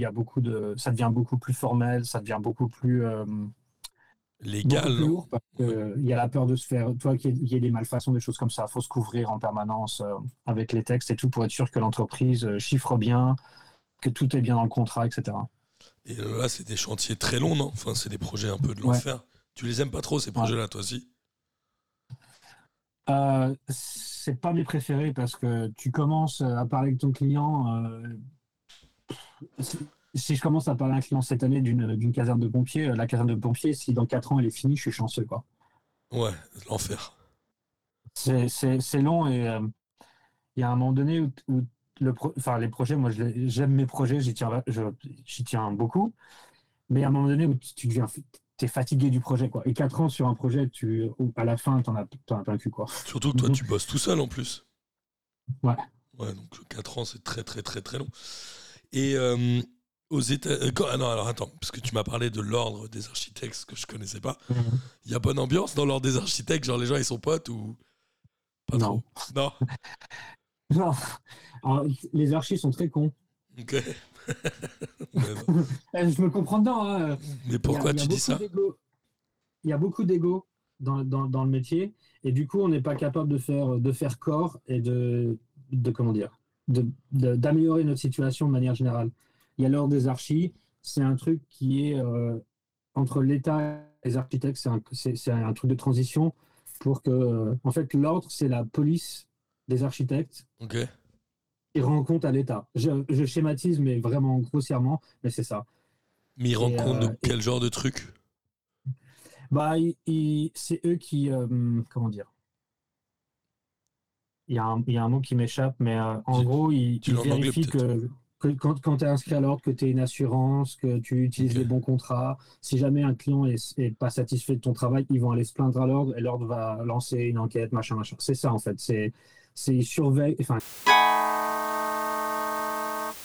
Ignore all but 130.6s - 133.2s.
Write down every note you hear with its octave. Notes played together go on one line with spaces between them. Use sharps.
A3 D#4 F#5 G#5 B5